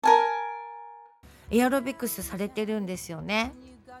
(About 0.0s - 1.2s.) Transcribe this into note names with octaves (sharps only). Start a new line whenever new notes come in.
A#4 G#5 A5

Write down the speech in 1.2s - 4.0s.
エアロビクスされてるんですよね。